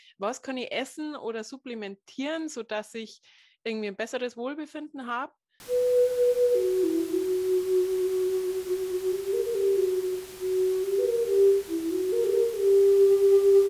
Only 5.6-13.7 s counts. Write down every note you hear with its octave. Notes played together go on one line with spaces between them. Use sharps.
B4
F#4
E4
F#4
G4
A#4
A#4
G4
F#4
F#4
G4
B4
A#4
G4
E4
F#4
A#4
G4
A#4
G4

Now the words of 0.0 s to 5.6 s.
was kann ich essen oder supplementieren, sodass ich irgendwie ein besseres Wohlbefinden habe